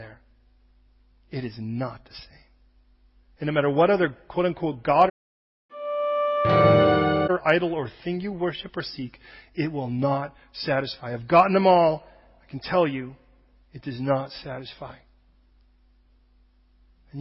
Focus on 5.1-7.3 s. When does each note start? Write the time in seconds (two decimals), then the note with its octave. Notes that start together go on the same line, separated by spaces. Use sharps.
5.76 D5
6.45 F2 A2 D#3 F3 G3 F#5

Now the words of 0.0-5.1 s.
there. It is not the same. And no matter what other quote unquote God